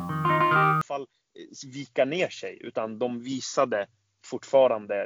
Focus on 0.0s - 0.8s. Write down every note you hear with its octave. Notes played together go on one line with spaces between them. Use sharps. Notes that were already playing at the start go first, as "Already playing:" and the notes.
Already playing: F2
D#3
D#4 F4
F4
D#3 G4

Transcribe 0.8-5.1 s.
fall eh, vika ner sig, utan de visade fortfarande